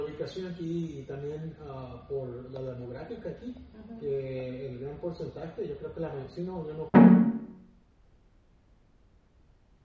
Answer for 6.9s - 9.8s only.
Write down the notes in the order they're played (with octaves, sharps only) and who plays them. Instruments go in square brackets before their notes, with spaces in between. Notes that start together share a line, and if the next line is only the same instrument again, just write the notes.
[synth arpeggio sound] D3 D#3 F#3 A3 A#3 C#4